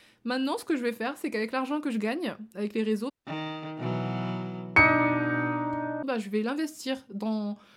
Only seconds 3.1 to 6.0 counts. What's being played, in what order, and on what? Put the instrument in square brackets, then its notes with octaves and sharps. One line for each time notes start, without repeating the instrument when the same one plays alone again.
[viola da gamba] D#3
B2 E3 F#3
[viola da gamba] B2 [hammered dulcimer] D4 D#4 [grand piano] C#7